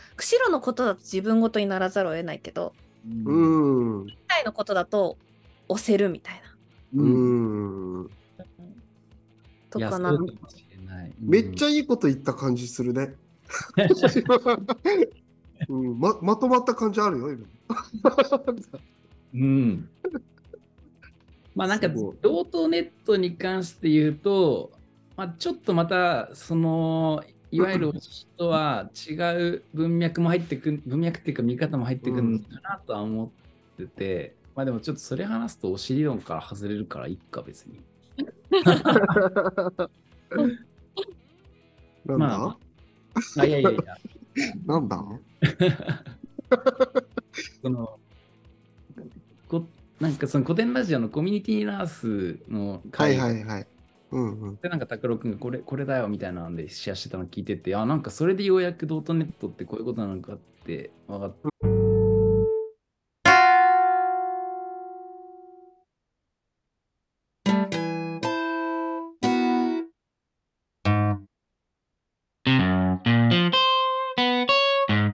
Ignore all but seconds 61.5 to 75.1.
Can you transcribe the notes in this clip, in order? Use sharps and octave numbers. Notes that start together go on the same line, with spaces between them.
G#1 G#2 F#3 A4
F4 F#4
G3 A3
E3 G#5
E4 C5 A5
B3 E4 F#4 A#4
G#2
C3
F#2
A#2
F3
C5
B3
C#5
G#2